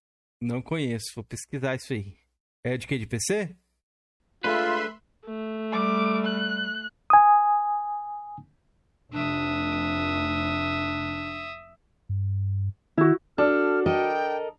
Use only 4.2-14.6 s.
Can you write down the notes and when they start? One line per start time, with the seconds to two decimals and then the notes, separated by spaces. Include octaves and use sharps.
4.44 G#3 A3 D4 F4 B4 E5 B5 C6
5.25 A3
5.72 G3 D6
6.25 F#6
7.10 G#5 D#6
9.14 F1 D4 E5 D#6
12.09 G2
12.97 D#3 E4 F#4
13.38 D4 F#4 A4 F6
13.86 A4 A#4 D#5 G5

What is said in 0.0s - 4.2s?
Não conheço, vou pesquisar isso aí. É de que? De PC?